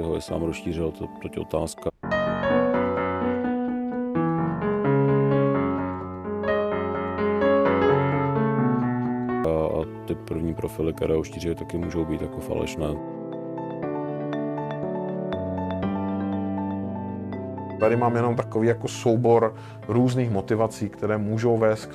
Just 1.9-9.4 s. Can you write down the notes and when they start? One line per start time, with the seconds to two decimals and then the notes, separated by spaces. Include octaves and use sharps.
2.03 F#1
2.11 D#5
2.27 F#1
2.43 C#5
2.50 B3
2.74 F#2 B4
2.97 F#2
3.21 B3
3.44 B3
3.68 B3
3.92 B3
4.15 E3
4.38 F#1
4.61 G#3
4.84 C#3
5.08 G#3
5.31 C#4
5.55 F#2
5.78 F#2
6.01 F#2
6.24 G#3
6.43 C#5
6.48 G#3 D#5
6.72 F#2
6.95 F#2
7.18 G#3
7.41 C#4 C#5
7.65 F#2 B4
7.82 G#4
7.88 C#3 A4
8.12 C#3 A4
8.35 A3
8.58 B2
8.82 B2
9.05 B2
9.29 F#4